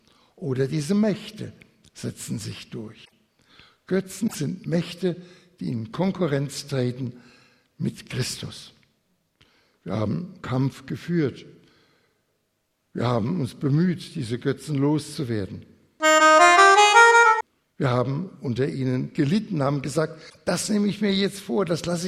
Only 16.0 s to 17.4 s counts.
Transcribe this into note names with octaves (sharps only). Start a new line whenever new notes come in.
D#4
D#4
F4
G4
G#4
A#4
A#4
A4